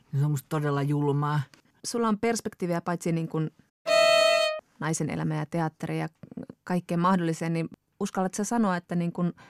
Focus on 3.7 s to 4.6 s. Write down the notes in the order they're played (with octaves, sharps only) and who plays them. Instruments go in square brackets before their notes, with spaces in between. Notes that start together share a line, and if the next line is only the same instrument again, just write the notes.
[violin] D#5 [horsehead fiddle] E5